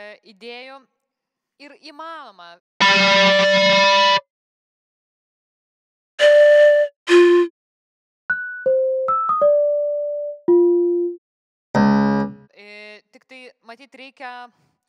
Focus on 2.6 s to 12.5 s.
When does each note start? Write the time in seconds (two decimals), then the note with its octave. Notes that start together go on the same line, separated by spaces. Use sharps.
2.81 D5 B5
6.20 D5
7.09 F4
8.30 F#6
8.66 C5
9.08 E6
9.29 D#6
9.42 D5
10.48 F4
11.75 C#2